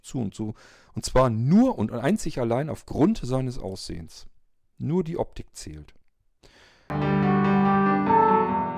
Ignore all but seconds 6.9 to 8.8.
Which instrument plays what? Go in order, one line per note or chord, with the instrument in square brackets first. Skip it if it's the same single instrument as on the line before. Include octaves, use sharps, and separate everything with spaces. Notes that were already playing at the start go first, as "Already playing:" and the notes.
Already playing: [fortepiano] D2 G3
G3
[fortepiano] G3 [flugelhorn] F#4
[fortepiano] G3
[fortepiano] G3 [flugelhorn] G4
[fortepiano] D4
[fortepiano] E2 [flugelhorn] A4
[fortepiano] F#3
E2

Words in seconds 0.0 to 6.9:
zu und so. Und zwar nur und einzig allein aufgrund seines Aussehens. Nur die Optik zählt.